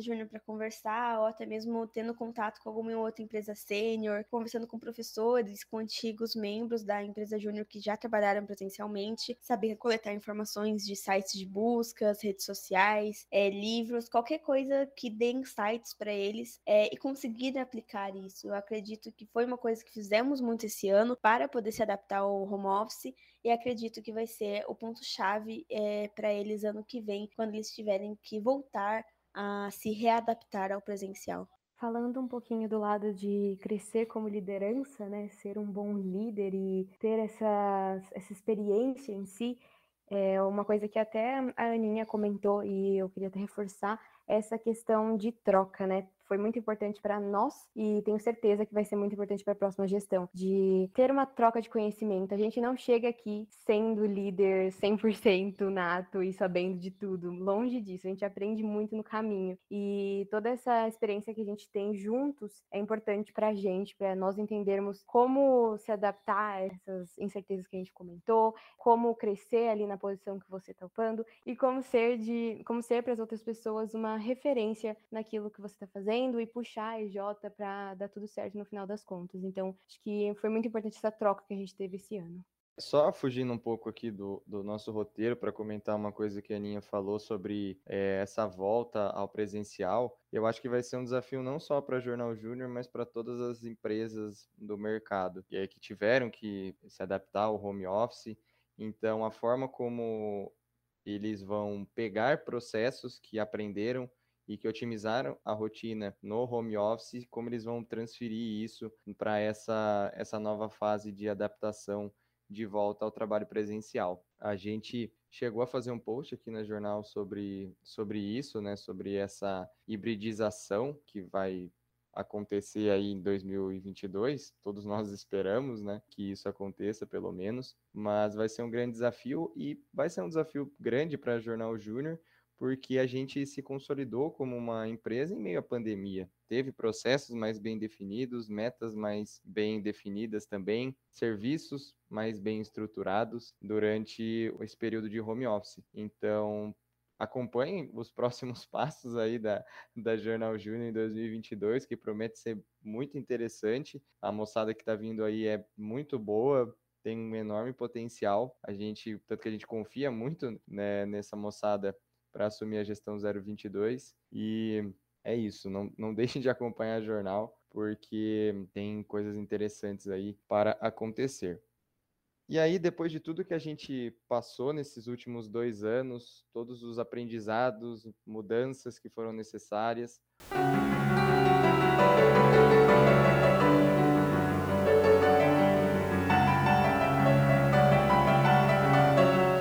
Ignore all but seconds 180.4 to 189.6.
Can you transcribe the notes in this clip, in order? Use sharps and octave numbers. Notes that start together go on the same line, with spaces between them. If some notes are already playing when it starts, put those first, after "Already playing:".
G4
C#3 F#4
C#2
C#2
F#3
G4
C#3 F#4
F#3 F#4
F#3 E4
F#3 F#4
F#3 B4 D5
C#2 A4 C#5
C#2 G4 B4
C#3 F#4 A4
F#3 F#4 A4
C#2 B4 D5
F#3 C#5 E5
F#3 C#5 E5
G3 C#5 E5
D3 B4 D5
G3
D3 F#4
F#2
F#2
F#2
G3
G3 A4 C#5
F#2 A4 C#5
F#2 D5 F#5
D3 E5 G5
G3
F#2
F#2
F#2
C#2 F#5 A5
C#2 G5 B5
G3 F#5 A5
C#3 E5 G5
C#3 E5 G5
C#2
C#5 E5
C#3
C#5 E5
C#2
G3 D5 F#5
C#2 E5 G5
C#2 G5 B5
C#2 E5 G5
G3 F#5 A5
G3
E5 G5
C#3
D5 F#5
C#3
F#3 C#5 E5
F#3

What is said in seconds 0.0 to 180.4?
júnior para conversar, ou até mesmo tendo contato com alguma outra empresa sênior, conversando com professores, com antigos membros da empresa júnior que já trabalharam presencialmente, saber coletar informações de sites de buscas, redes sociais, é, livros, qualquer coisa que dê insights para eles é, e conseguir aplicar isso. Eu acredito que foi uma coisa que fizemos muito esse ano para poder se adaptar ao home office e acredito que vai ser o ponto-chave é, para eles ano que vem, quando eles tiverem que voltar a se readaptar ao presencial. Falando um pouquinho do lado de crescer como liderança, né, ser um bom líder e ter essa, essa experiência em si, é uma coisa que até a Aninha comentou e eu queria até reforçar, essa questão de troca, né? Foi muito importante para nós e tenho certeza que vai ser muito importante para a próxima gestão, de ter uma troca de conhecimento. A gente não chega aqui sendo líder 100% nato e sabendo de tudo, longe disso, a gente aprende muito no caminho. E toda essa experiência que a gente tem juntos é importante para a gente, para nós entendermos como se adaptar a essas incertezas que a gente comentou, como crescer ali na posição que você está ocupando e como ser de como ser para as outras pessoas uma referência naquilo que você está fazendo e puxar a EJ para dar tudo certo no final das contas. Então, acho que foi muito importante essa troca que a gente teve esse ano. Só fugindo um pouco aqui do, do nosso roteiro para comentar uma coisa que a Aninha falou sobre é, essa volta ao presencial, eu acho que vai ser um desafio não só para Jornal Júnior, mas para todas as empresas do mercado é, que tiveram que se adaptar ao home office. Então, a forma como eles vão pegar processos que aprenderam e que otimizaram a rotina no home office, como eles vão transferir isso para essa, essa nova fase de adaptação de volta ao trabalho presencial. A gente chegou a fazer um post aqui no jornal sobre, sobre isso, né, sobre essa hibridização que vai acontecer aí em 2022. Todos nós esperamos, né, que isso aconteça pelo menos, mas vai ser um grande desafio e vai ser um desafio grande para Jornal Júnior, porque a gente se consolidou como uma empresa em meio à pandemia. Teve processos mais bem definidos, metas mais bem definidas também, serviços mais bem estruturados durante esse período de home office. Então, acompanhem os próximos passos aí da, da Jornal Júnior em 2022, que promete ser muito interessante. A moçada que está vindo aí é muito boa, tem um enorme potencial. A gente, tanto que a gente confia muito né, nessa moçada para assumir a gestão 022. E é isso, não, não deixem de acompanhar o jornal, porque tem coisas interessantes aí para acontecer. E aí, depois de tudo que a gente passou nesses últimos dois anos, todos os aprendizados, mudanças que foram necessárias,